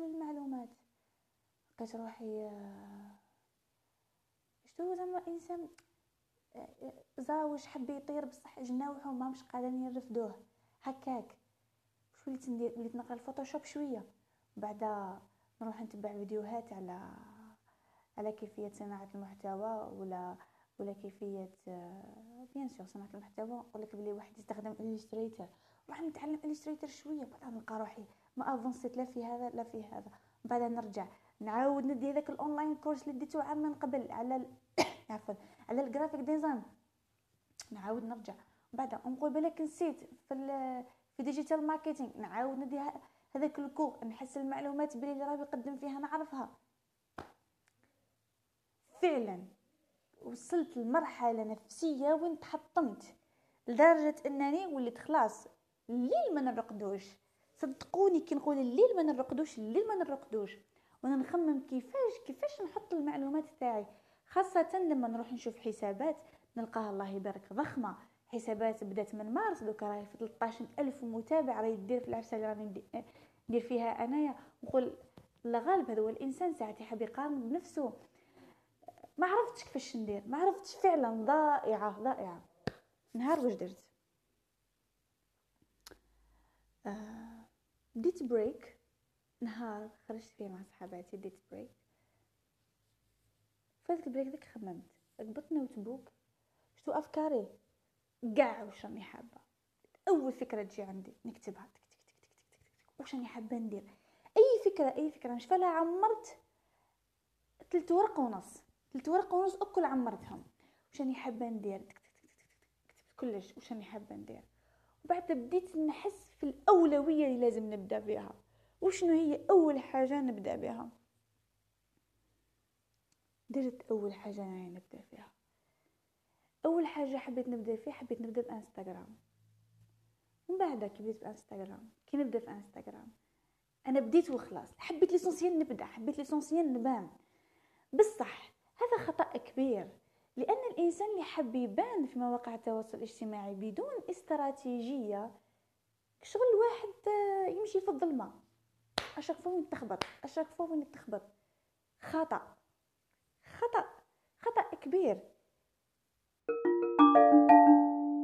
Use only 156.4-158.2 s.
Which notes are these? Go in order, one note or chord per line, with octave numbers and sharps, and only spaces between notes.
A#4
F4
A#4
D4 A#5 D6
A4 D5 F5
D4
D4 F5 A5
D4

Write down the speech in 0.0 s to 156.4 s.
المعلومات. لقيت روحي آه، شتو زعما إنسان آه، زاوج حب يطير بصح جناوحو ما مش قادرين يرفدوه هكاك. وليت ندير وليت نقرأ ال Photoshop شوية. وبعدا نروح نتبع فيديوهات على على كيفية صناعة المحتوى ولا ولا كيفية bien sûr صناعه المحتوى نقول لك بلي واحد يستخدم Illustrator راح نتعلم Illustrator شوية بعد نلقى روحي ما افونسيت لا في هذا لا في هذا بعد نرجع نعاود ندي هذاك ال online course اللي ديتو عام من قبل على. عفوا على ال graphic design نعاود نرجع بعد نقول بالك نسيت في. في digital marketing نعاود ندي هذاك ال cours نحس المعلومات بلي اللي راه يقدم فيها نعرفها فعلا وصلت لمرحلة نفسية وين تحطمت لدرجة إنني وليت خلاص الليل ما نرقدوش. صدقوني كي نقول الليل ما نرقدوش الليل ما نرقدوش. وأنا نخمم كيفاش كيفاش نحط المعلومات تاعي. خاصة لما نروح نشوف حسابات نلقاها الله يبارك ضخمة. حسابات بدات من مارس دوكا راهي في 13 ألف متابع راهي دير في العرسة اللي راني ندير فيها أنايا. نقول لا غالب هذا هو الإنسان ساعات يحب يقارن بنفسه. ما عرفتش كيفاش ندير ما عرفتش فعلا ضائعة ضائعة. نهار واش درت؟ آه ديت break. نهار خرجت فيه مع صحاباتي ديت break. في داك ال break ديك خممت. قبضت notebook شتو أفكاري؟ كاع واش راني حابة. أول فكرة تجي عندي نكتبها. تك تك تك تك تك تك واش راني حابة ندير؟ أي فكرة أي فكرة. مش فلا عمرت ثلاث ورق ونص. ثلاث ورقة ونص أكل عمرتهم واش راني حابة ندير؟ كتبت كلش. واش راني حابة ندير؟ وبعد بديت نحس في الأولوية اللي لازم نبدأ بها وشنو هي أول حاجة نبدأ بها درت أول حاجة أنا نبدأ فيها. أول حاجة حبيت نبدأ فيها حبيت نبدأ بانستغرام ومن بعد كي بديت بانستغرام كي نبدأ في إنستغرام. أنا بديت وخلاص. حبيت l'essentiel نبدأ حبيت l'essentiel نبان. بصح هذا خطأ كبير لأن الإنسان اللي حب يبان في مواقع التواصل الاجتماعي بدون استراتيجية. شغل واحد يمشي في الظلمة. أشاك فوين تخبط أشاك فوين تخبط. خطأ خطأ خطأ كبير.